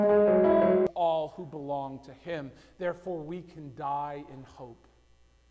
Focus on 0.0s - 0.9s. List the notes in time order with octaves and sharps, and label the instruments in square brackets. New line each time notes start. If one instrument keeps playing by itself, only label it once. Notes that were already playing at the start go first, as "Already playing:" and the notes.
Already playing: [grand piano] G#3
[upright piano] G#4
F#3
E4
F#3